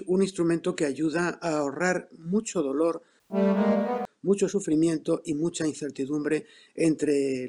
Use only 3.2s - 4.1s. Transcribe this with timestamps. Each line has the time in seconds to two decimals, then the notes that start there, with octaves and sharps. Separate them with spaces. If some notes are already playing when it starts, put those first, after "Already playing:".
3.33 G3 A3
3.54 G#3 A#3
3.86 B3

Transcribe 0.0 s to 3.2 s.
un instrumento que ayuda a ahorrar mucho dolor,